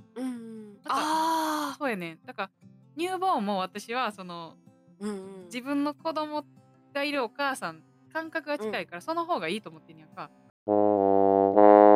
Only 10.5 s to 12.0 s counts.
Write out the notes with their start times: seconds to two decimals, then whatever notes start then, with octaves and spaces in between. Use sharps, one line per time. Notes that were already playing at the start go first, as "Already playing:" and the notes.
10.68 G#2
10.97 G2
11.55 G#2